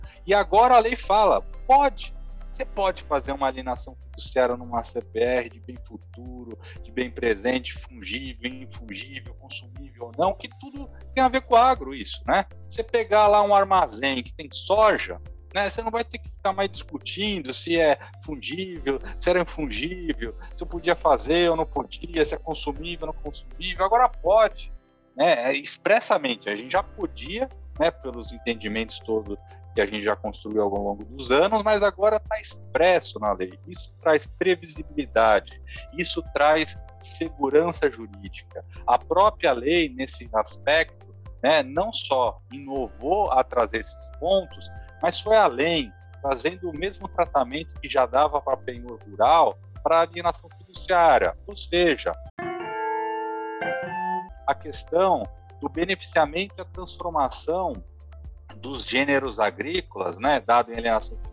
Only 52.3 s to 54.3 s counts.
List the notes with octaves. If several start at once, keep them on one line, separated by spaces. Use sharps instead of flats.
F4 F#4
E4 A4 A#4
C5 F5 G5
F#3 A5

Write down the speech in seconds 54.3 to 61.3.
a questão do beneficiamento e a transformação dos gêneros agrícolas, né, dado em alienação